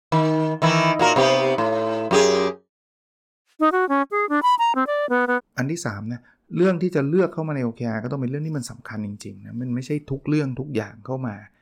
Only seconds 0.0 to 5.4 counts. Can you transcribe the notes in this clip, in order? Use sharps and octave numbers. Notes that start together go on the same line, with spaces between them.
D#3
D#3 E3 E4
A#2 F#4 A#4
C3 B3 G4
A2
F#2 G4 G#4
D#4
F#4
C#4
G#4
D4
B5
A#5
C4
D5
B3
B3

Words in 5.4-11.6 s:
อันที่3นะ เรื่องที่จะเลือกเข้ามาใน OKR ก็ต้องเป็นเรื่องที่มันสำคัญจริงๆนะมันไม่ใช่ทุกเรื่องทุกอย่างเข้ามา